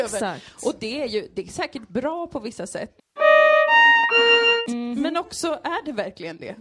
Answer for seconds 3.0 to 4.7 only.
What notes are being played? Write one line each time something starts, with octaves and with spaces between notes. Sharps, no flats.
D5 D#5
A#5
A#4 F6